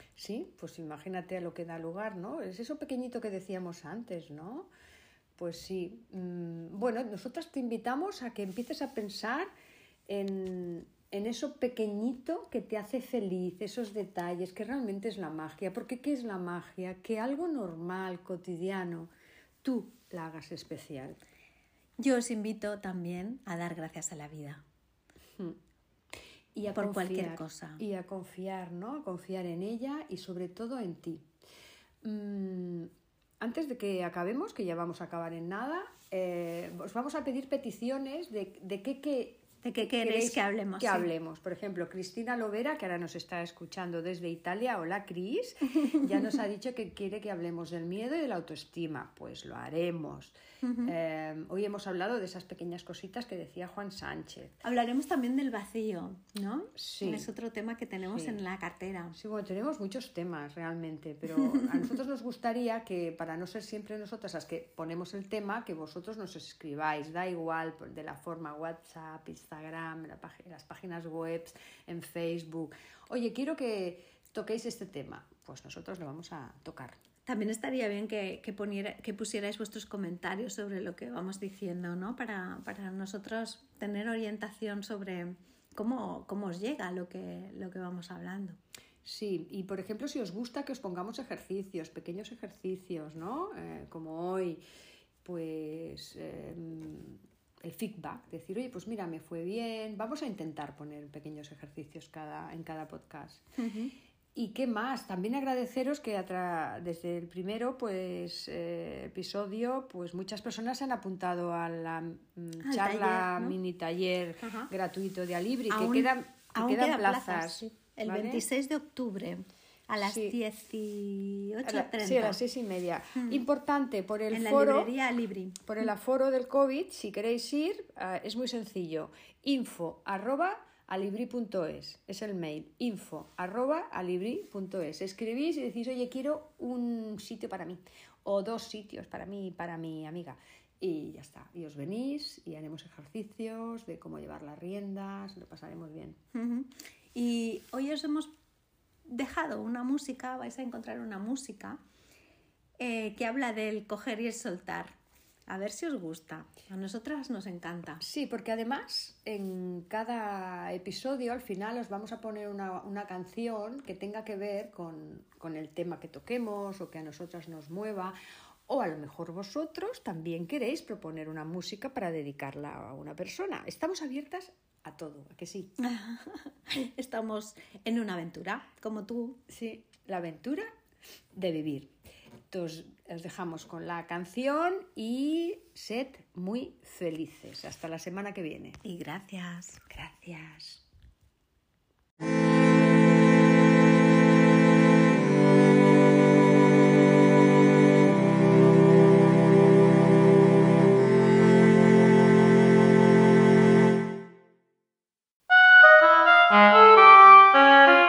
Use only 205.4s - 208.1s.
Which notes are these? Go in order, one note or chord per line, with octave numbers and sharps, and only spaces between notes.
F#5
D#5
E4
F5
G#3
A4
G4
C#4
F4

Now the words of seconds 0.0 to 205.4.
Sí, pues imagínate a lo que da lugar, ¿no? Es eso pequeñito que decíamos antes, ¿no? Pues sí. Mm, bueno, nosotras te invitamos a que empieces a pensar en, eso pequeñito que te hace feliz, esos detalles, que realmente es la magia. Porque ¿qué es la magia? Que algo normal, cotidiano, tú la hagas especial. Yo os invito también a dar gracias a la vida. Hmm. Y a por cualquier cosa. Y a confiar, ¿no? A confiar en ella y sobre todo en ti. Mm, antes de que acabemos, que ya vamos a acabar en nada, eh, os vamos a pedir peticiones de, de qué, ¿De qué queréis que hablemos? Que Sí. hablemos. Por ejemplo, Cristina Lovera, que ahora nos está escuchando desde Italia. Hola, Cris. Ya nos ha dicho que quiere que hablemos del miedo y de la autoestima. Pues lo haremos. Eh, hoy hemos hablado de esas pequeñas cositas que decía Juan Sánchez. Hablaremos también del vacío, ¿no? Sí. Es otro tema que tenemos Sí. en la cartera. Sí, bueno, tenemos muchos temas realmente, pero a nosotros nos gustaría que, para no ser siempre nosotras las que ponemos el tema, que vosotros nos escribáis, da igual, de la forma WhatsApp, Instagram, en la pag- en las páginas web, en Facebook. Oye, quiero que toquéis este tema. Pues nosotros lo vamos a tocar. También estaría bien que, que, poniera- que pusierais vuestros comentarios sobre lo que vamos diciendo, ¿no? Para, para nosotros tener orientación sobre cómo, cómo os llega lo que, lo que vamos hablando. Sí, y por ejemplo, si os gusta que os pongamos ejercicios, pequeños ejercicios, ¿no? Eh, como hoy, pues eh, el feedback, decir, oye, pues mira, me fue bien, vamos a intentar poner pequeños ejercicios cada, en cada podcast. ¿Y qué más? También agradeceros que desde el primero pues, eh, episodio pues muchas personas se han apuntado a la mm, charla taller, ¿no? mini taller Ajá. gratuito de Alibri, que quedan, que aún quedan plazas. sí. El ¿vale? 26 de octubre a las Sí. 18.30. Sí, a las seis y media. Importante, por el en la foro, librería Libri. por el aforo del COVID, si queréis ir, ah, es muy sencillo. Info arroba alibri.es, es el mail. Info arroba alibri.es. Escribís y decís, oye, quiero un sitio para mí, o dos sitios para mí y para mi amiga. Y ya está. Y os venís y haremos ejercicios de cómo llevar las riendas, lo pasaremos bien. Y hoy os hemos dejado una música, vais a encontrar una música eh, que habla del coger y el soltar. A ver si os gusta. A nosotras nos encanta. Sí, porque además en cada episodio al final os vamos a poner una, una canción que tenga que ver con, con el tema que toquemos o que a nosotras nos mueva. O a lo mejor vosotros también queréis proponer una música para dedicarla a una persona. Estamos abiertas a todo, ¿a que sí? Estamos en una aventura, como tú. Sí, la aventura de vivir. Entonces, os dejamos con la canción y sed muy felices. Hasta la semana que viene. Y gracias. Gracias.